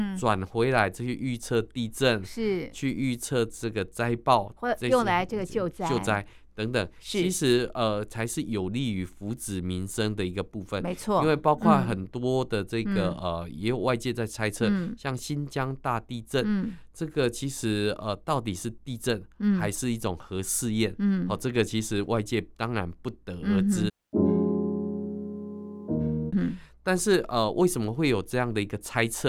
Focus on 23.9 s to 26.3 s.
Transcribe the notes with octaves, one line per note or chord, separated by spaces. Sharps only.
F#2 F3 G#3 D#4
D#2 D#3 A#3 D#4